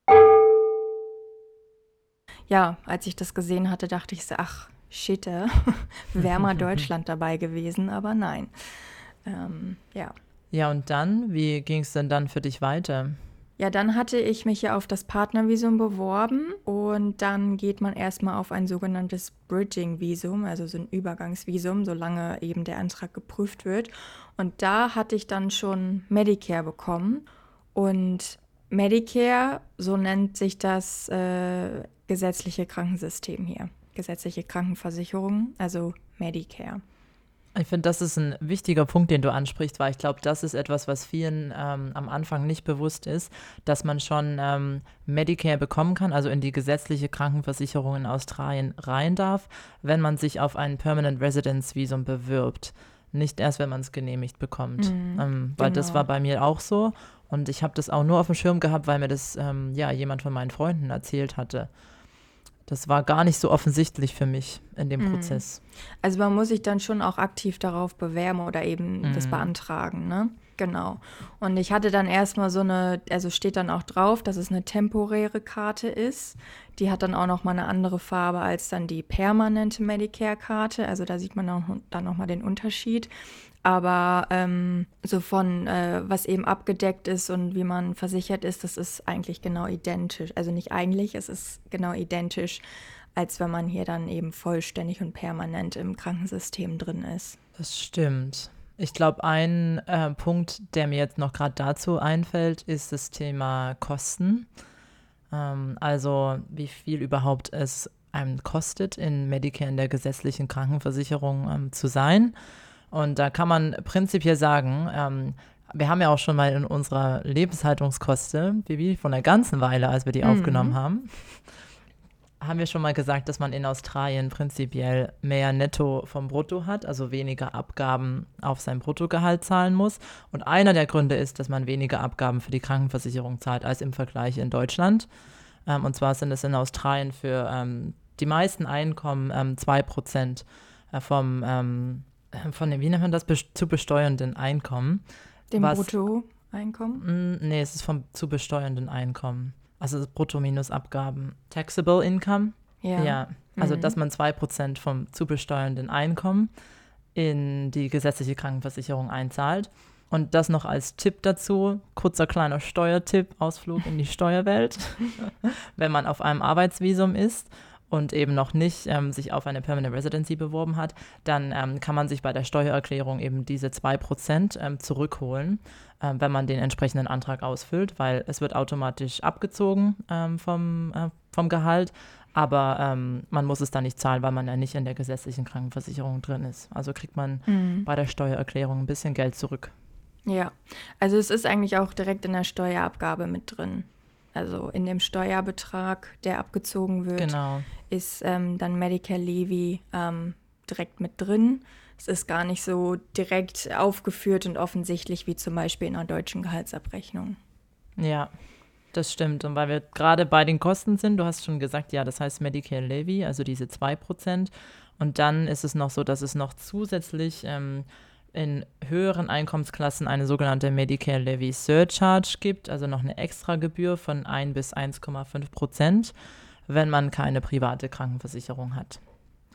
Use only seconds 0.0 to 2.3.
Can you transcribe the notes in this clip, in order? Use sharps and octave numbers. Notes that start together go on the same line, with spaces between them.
A4 A#4 G5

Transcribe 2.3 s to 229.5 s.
ja, als ich das gesehen hatte, dachte ich so, ach, shit, wäre mal Deutschland dabei gewesen, aber nein. Ähm, ja. Ja, und dann, wie ging es denn dann für dich weiter? Ja, dann hatte ich mich ja auf das Partnervisum beworben und dann geht man erstmal auf ein sogenanntes Bridging-Visum, also so ein Übergangsvisum, solange eben der Antrag geprüft wird. Und da hatte ich dann schon Medicare bekommen. Und Medicare, so nennt sich das äh, gesetzliche Krankensystem hier, gesetzliche Krankenversicherung, also Medicare. Ich finde, das ist ein wichtiger Punkt, den du ansprichst, weil ich glaube, das ist etwas, was vielen ähm, am Anfang nicht bewusst ist, dass man schon ähm, Medicare bekommen kann, also in die gesetzliche Krankenversicherung in Australien rein darf, wenn man sich auf ein Permanent Residence Visum bewirbt. Nicht erst, wenn man es genehmigt bekommt. Mhm, ähm, weil genau. das war bei mir auch so. Und ich habe das auch nur auf dem Schirm gehabt, weil mir das ähm, ja jemand von meinen Freunden erzählt hatte das war gar nicht so offensichtlich für mich in dem mhm. Prozess. Also man muss sich dann schon auch aktiv darauf bewerben oder eben mhm. das beantragen, ne? Genau. Und ich hatte dann erstmal so eine, also steht dann auch drauf, dass es eine temporäre Karte ist. Die hat dann auch noch mal eine andere Farbe als dann die permanente Medicare-Karte. Also da sieht man auch dann noch mal den Unterschied. Aber ähm, so von äh, was eben abgedeckt ist und wie man versichert ist, das ist eigentlich genau identisch. Also nicht eigentlich, es ist genau identisch, als wenn man hier dann eben vollständig und permanent im Krankensystem drin ist. Das stimmt. Ich glaube, ein äh, Punkt, der mir jetzt noch gerade dazu einfällt, ist das Thema Kosten. Ähm, also wie viel überhaupt es einem kostet, in Medicare in der gesetzlichen Krankenversicherung ähm, zu sein. Und da kann man prinzipiell sagen, ähm, wir haben ja auch schon mal in unserer Lebenshaltungskoste, Bibi, von der ganzen Weile, als wir die mhm. aufgenommen haben, haben wir schon mal gesagt, dass man in Australien prinzipiell mehr Netto vom Brutto hat, also weniger Abgaben auf sein Bruttogehalt zahlen muss. Und einer der Gründe ist, dass man weniger Abgaben für die Krankenversicherung zahlt als im Vergleich in Deutschland. Ähm, und zwar sind es in Australien für ähm, die meisten Einkommen ähm, 2% äh, vom ähm, äh, von dem, wie nennt man das, zu besteuernden Einkommen. Dem was, Brutto. Einkommen? Mm, nee, es ist vom zu besteuernden Einkommen. Also Brutto minus Abgaben. Taxable Income. Ja. Ja, also Mhm. dass man 2% vom zu besteuernden Einkommen in die gesetzliche Krankenversicherung einzahlt. Und das noch als Tipp dazu, kurzer kleiner Steuertipp, Ausflug in die Steuerwelt. Wenn man auf einem Arbeitsvisum ist und eben noch nicht ähm, sich auf eine Permanent Residency beworben hat, dann ähm, kann man sich bei der Steuererklärung eben diese 2% ähm, zurückholen, ähm, wenn man den entsprechenden Antrag ausfüllt, weil es wird automatisch abgezogen ähm, vom, äh, vom Gehalt, aber ähm, man muss es dann nicht zahlen, weil man ja nicht in der gesetzlichen Krankenversicherung drin ist. Also kriegt man Mhm. bei der Steuererklärung ein bisschen Geld zurück. Ja, also es ist eigentlich auch direkt in der Steuerabgabe mit drin. Also in dem Steuerbetrag, der abgezogen wird, Genau. ist ähm, dann Medicare Levy ähm, direkt mit drin. Es ist gar nicht so direkt aufgeführt und offensichtlich wie zum Beispiel in einer deutschen Gehaltsabrechnung. Ja, das stimmt. Und weil wir gerade bei den Kosten sind, du hast schon gesagt, ja, das heißt Medicare Levy, also diese 2%. Und dann ist es noch so, dass es noch zusätzlich ähm, in höheren Einkommensklassen eine sogenannte Medicare Levy Surcharge gibt, also noch eine extra Gebühr von 1 bis 1,5 Prozent, wenn man keine private Krankenversicherung hat.